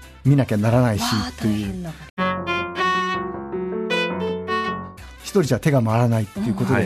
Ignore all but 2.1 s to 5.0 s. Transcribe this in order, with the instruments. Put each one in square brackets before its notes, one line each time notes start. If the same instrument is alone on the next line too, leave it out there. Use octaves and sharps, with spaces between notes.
[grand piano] F#1 [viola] F#3
[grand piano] F3
[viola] F4
[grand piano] F2
[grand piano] F#3 [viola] F#4
[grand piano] F#3
C#2
C#2
F#3
A3
[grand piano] F3 [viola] B4
[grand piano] F#2
[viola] A4
[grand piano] F#2
[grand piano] A3 [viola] F#4
[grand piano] F#1